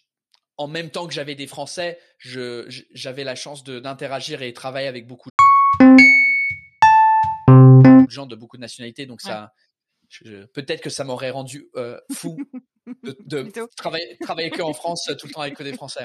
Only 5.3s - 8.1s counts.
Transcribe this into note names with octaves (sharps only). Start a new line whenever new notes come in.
C#6
C4
C#7
A5
C3
C4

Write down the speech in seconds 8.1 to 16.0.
de gens de beaucoup de nationalités. Donc ça, peut-être que ça m'aurait rendu euh, fou de, de travailler travailler que en France tout le temps avec que des Français.